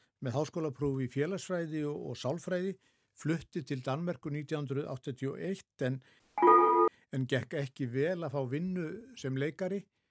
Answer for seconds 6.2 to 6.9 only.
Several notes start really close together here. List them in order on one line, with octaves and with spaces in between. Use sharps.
G#5 F4 A4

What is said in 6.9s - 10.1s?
en gekk ekki vel að fá vinnu sem leikari.